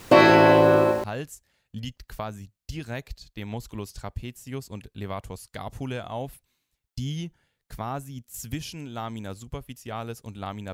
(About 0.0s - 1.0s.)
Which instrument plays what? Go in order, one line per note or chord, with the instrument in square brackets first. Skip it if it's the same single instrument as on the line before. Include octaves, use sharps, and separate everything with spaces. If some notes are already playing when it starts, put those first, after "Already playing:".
[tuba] A1 [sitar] C4 E4 F#4 [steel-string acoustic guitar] D4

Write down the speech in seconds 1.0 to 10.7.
Hals liegt quasi direkt dem Musculus trapezius und Levator scapulae auf, die quasi zwischen Lamina superficialis und Lamina